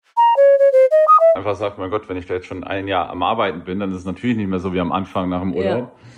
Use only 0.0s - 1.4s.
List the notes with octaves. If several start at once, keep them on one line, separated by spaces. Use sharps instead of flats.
A#5
C#5
C#5
C5
D#5
D#6
E5